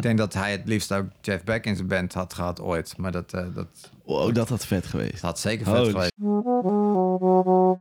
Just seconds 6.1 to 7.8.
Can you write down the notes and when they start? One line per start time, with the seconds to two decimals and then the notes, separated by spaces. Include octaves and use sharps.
6.18 G#3
6.43 B3
6.62 F#3
6.69 G#3
6.94 F#3
7.20 F#3
7.44 F#3